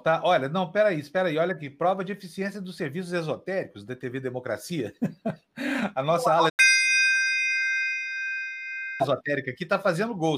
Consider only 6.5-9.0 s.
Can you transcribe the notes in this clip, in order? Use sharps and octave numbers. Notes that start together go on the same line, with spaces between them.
G6 C7 D#7